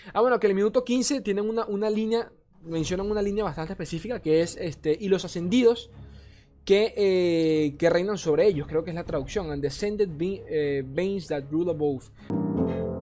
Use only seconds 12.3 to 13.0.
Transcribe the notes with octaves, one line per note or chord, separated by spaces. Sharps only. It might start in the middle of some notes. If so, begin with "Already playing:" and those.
Already playing: A1 G2 E3 A#3
F1 F2 C3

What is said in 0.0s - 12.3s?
Ah, bueno, que el minuto 15 tienen una, una línea mencionan una línea bastante específica que es este, y los ascendidos que, eh, que reinan sobre ellos, creo que es la traducción, and descended eh, beings that rule above,